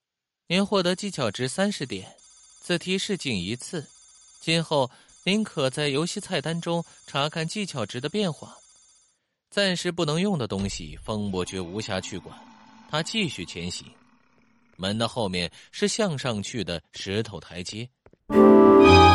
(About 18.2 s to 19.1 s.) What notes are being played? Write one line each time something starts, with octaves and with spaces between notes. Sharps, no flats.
A3 C4 D4 E4 G4
F2 G5 G#5 D#6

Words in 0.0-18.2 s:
：“您获得技巧值三十点，此提示仅一次，今后。”您可在游戏菜单中查看技巧值的变化。暂时不能用的东西，风伯爵无暇去管。他继续前行。门的后面是向上去的石头台阶，